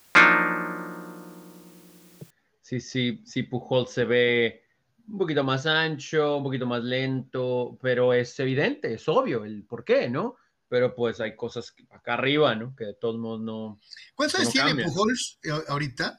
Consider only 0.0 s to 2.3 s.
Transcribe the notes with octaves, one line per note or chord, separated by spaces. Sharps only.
F3 F#3 A#3 D4 D#4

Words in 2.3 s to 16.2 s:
sí, sí, sí, Pujol se ve un poquito más ancho, un poquito más lento, pero es evidente, es obvio el por qué, ¿no? pero pues hay cosas acá arriba, ¿no? Que de todos modos no. ¿Cuántos años tiene Pujols eh, ahorita?